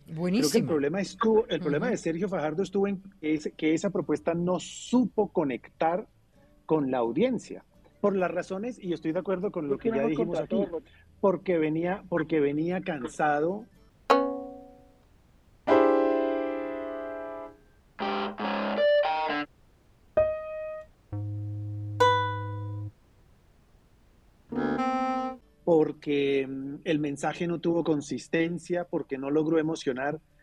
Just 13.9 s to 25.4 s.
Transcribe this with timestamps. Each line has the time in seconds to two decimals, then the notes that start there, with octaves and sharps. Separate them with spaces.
14.10 B3 C#4
15.67 D4 E4 G4 G#4 C5 E5
18.00 G#2 G4
18.40 G#2 C#4
18.78 D5
19.05 D#5 G5
19.30 D3
20.17 D#5
21.12 G#2
22.00 B4
24.52 D2 A#3 B3
24.78 C4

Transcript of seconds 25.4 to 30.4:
porque mm, el mensaje no tuvo consistencia, porque no logró emocionar.